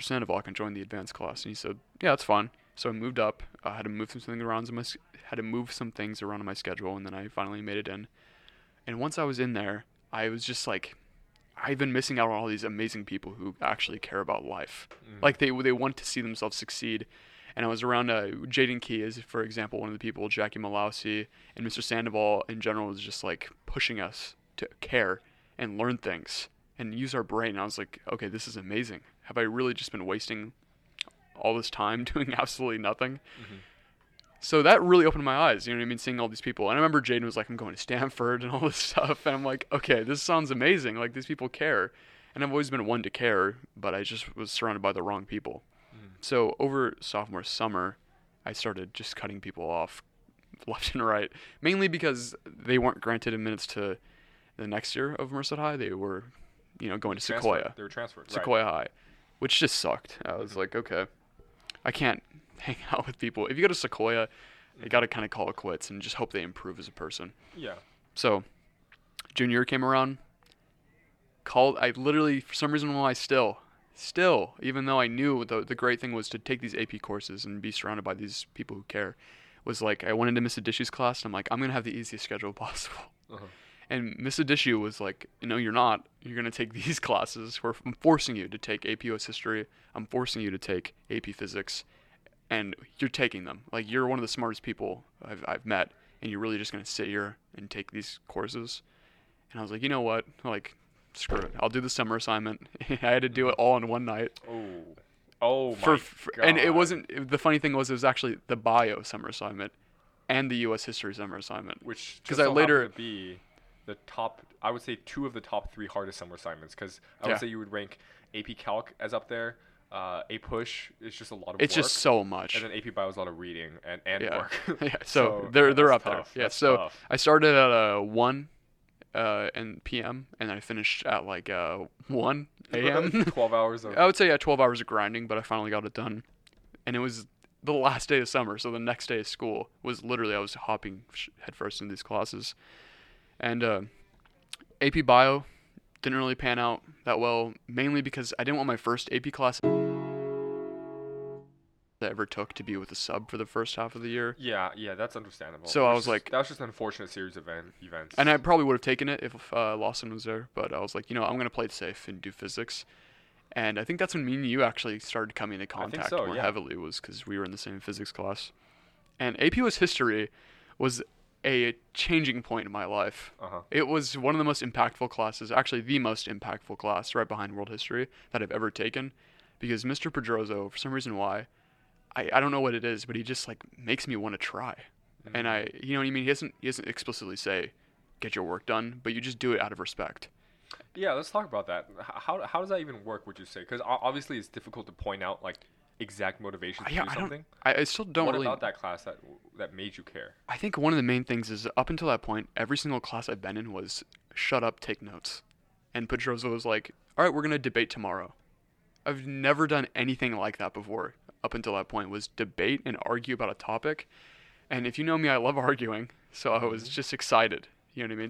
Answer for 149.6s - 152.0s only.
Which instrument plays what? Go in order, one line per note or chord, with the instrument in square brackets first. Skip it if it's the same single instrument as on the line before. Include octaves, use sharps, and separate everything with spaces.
[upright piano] C#3 F#3 E4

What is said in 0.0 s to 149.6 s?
Sandoval I can join the advanced class, and he said, Yeah, that's fine. So I moved up. I had to move some things around in my had to move some things around in my schedule, and then I finally made it in. And once I was in there, I was just like, I've been missing out on all these amazing people who actually care about life. Mm. Like they they want to see themselves succeed. And I was around uh, Jaden Key is, for example, one of the people, Jackie Malausi, and Mr. Sandoval in general was just like pushing us to care and learn things and use our brain. And I was like, okay, this is amazing. Have I really just been wasting all this time doing absolutely nothing? So that really opened my eyes, you know what I mean, seeing all these people. And I remember Jaden was like, I'm going to Stanford and all this stuff. And I'm like, okay, this sounds amazing. Like, these people care. And I've always been one to care, but I just was surrounded by the wrong people. So over sophomore summer, I started just cutting people off left and right, mainly because they weren't granted admittance to the next year of Merced High. They were, you know, going to Transferred. Sequoia. They were transferred. right. Sequoia High, which just sucked. I was mm-hmm. like, okay, I can't hang out with people. If you go to Sequoia, you got to kind of call it quits and just hope they improve as a person. Yeah. So, junior came around. Called. I literally, for some reason, why still, still, even though I knew the the great thing was to take these AP courses and be surrounded by these people who care, was like I went into Miss Adishu's class and I'm like I'm gonna have the easiest schedule possible. Uh-huh. And Miss Adishu was like, no, you're not. You're gonna take these classes. Where I'm forcing you to take AP US history. I'm forcing you to take AP physics, and you're taking them. Like you're one of the smartest people I've I've met, and you're really just gonna sit here and take these courses. And I was like, you know what? Like, screw it. I'll do the summer assignment. I had to do it all in one night. Oh. Oh my For, for and it wasn't. The funny thing was, it was actually the bio summer assignment, and the U.S. history summer assignment. which 'Cause just I later- be the top. I would say two of the top three hardest summer assignments because I would Yeah. say you would rank AP Calc as up there. Uh, APUSH is just a lot of It's work. just so much. and then AP Bio is a lot of reading and, and yeah. work. yeah. So, they're they're up tough. there. Yeah. That's so tough. I started at uh, one, uh, and p.m. and I finished at like uh one a.m. Twelve hours of I would say yeah, 12 hours of grinding, but I finally got it done. And it was the last day of summer, so the next day of school was literally I was hopping headfirst into these classes. And uh, AP Bio didn't really pan out that well, mainly because I didn't want my first AP class